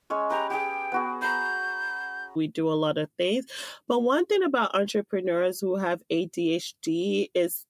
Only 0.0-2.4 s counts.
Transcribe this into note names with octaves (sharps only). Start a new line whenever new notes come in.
G#3 C#4 C#5
G4 B4 A#5
G4 G#4 G5
B3 F#4 G#4
A#5 B5 G6